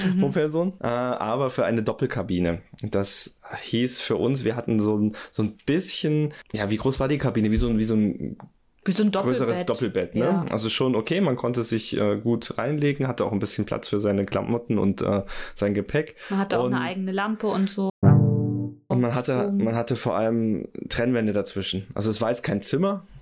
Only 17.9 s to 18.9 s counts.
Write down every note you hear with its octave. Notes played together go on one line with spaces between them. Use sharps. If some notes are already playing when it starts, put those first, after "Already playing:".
G2 A#2 D3